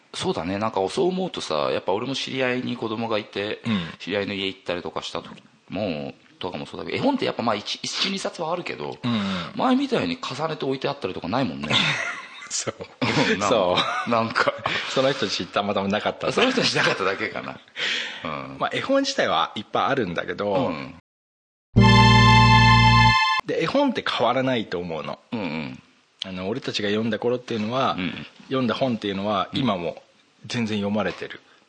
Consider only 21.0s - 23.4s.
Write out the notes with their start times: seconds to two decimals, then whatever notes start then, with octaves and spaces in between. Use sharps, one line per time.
21.76 A#1 A#2 G3 A5 C6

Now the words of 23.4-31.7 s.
で絵本って変わらないと思うの。うんうん。あの俺たちが読んだ頃っていうのは、うん読んだ本っていうのは今も全然読まれてる、